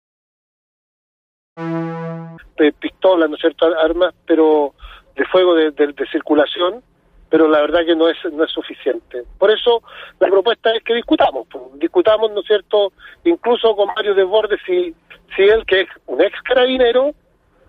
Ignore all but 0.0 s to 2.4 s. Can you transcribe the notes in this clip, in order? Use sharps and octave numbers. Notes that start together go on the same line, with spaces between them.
E3